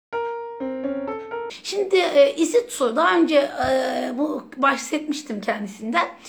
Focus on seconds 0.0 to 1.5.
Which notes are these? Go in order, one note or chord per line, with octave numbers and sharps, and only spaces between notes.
A#4
C4
C#4
A4
A#4